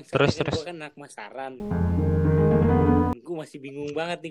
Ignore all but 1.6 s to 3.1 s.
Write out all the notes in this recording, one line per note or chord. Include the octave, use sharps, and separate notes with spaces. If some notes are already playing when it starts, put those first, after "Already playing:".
Already playing: G#3
F2
D#3
D#3
G#3
F2 A#3
A#3
B3
D3
B3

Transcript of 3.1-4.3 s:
Gua masih bingung banget nih.